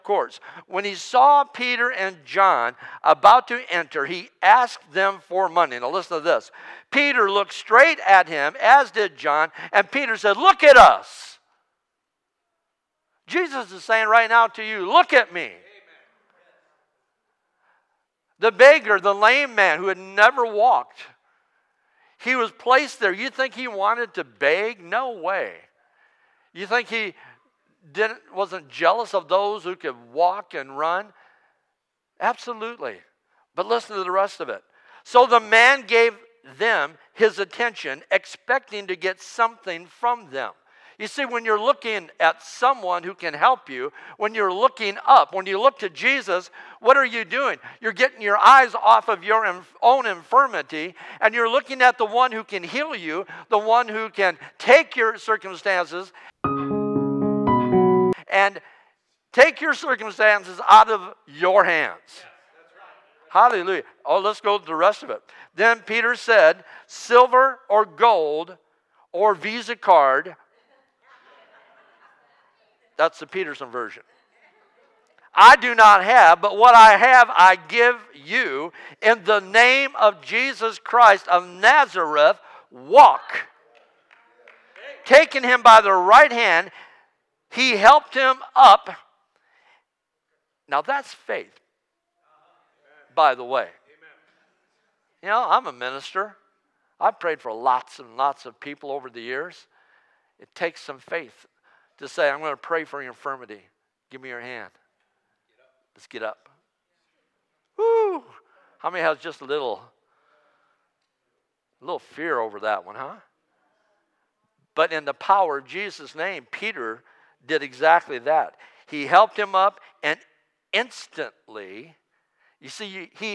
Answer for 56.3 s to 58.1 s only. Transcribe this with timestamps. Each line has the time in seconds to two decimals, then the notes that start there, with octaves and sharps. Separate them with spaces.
56.44 C#3 D#6
56.70 G#3
56.96 C#3
57.22 G#3
57.47 B2 B5
57.72 F#3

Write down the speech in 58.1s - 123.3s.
and take your circumstances out of your hands. Hallelujah. Oh, let's go to the rest of it. Then Peter said, Silver or gold or Visa card that's the Peterson version. I do not have, but what I have I give you. In the name of Jesus Christ of Nazareth, walk. Taking him by the right hand, he helped him up. Now that's faith, by the way. You know, I'm a minister. I've prayed for lots and lots of people over the years. It takes some faith to say, I'm going to pray for your infirmity. Give me your hand. Let's get up. Woo! How many has just a little, a little fear over that one, huh? But in the power of Jesus' name, Peter did exactly that. He helped him up, and instantly, you see, he